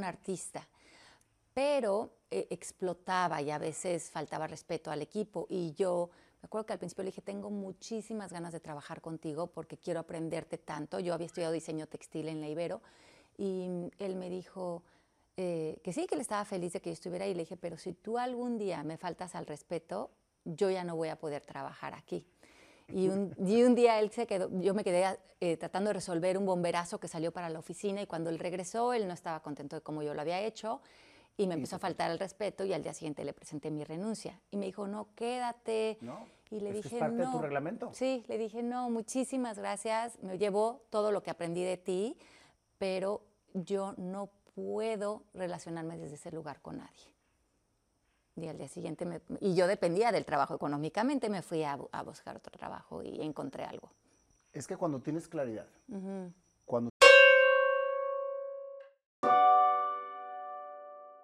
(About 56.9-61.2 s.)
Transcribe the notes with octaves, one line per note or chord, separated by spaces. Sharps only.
C5 C#5
D5 F#5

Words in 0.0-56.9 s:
artista, pero eh, explotaba y a veces faltaba respeto al equipo y yo me acuerdo que al principio le dije, tengo muchísimas ganas de trabajar contigo porque quiero aprenderte tanto. Yo había estudiado diseño textil en la Ibero y él me dijo eh, que sí, que él estaba feliz de que yo estuviera ahí. Le dije, pero si tú algún día me faltas al respeto, yo ya no voy a poder trabajar aquí. Y un, y un día él se quedó, yo me quedé eh, tratando de resolver un bomberazo que salió para la oficina y cuando él regresó, él no estaba contento de cómo yo lo había hecho y me empezó a faltar el respeto y al día siguiente le presenté mi renuncia. Y me dijo, no, quédate. No, y le es que es dije, parte de no. tu reglamento. Sí, le dije, no, muchísimas gracias, me llevo todo lo que aprendí de ti, pero yo no puedo relacionarme desde ese lugar con nadie. Y al día siguiente, me- y yo dependía del trabajo económicamente, me fui a, a buscar otro trabajo y encontré algo. Es que cuando tienes claridad, cuando